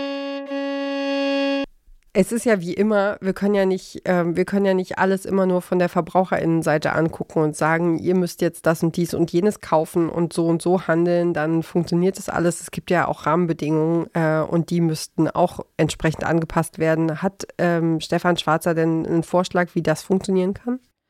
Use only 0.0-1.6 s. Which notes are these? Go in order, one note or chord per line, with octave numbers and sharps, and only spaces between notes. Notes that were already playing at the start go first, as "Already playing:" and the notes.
Already playing: C#4
C#4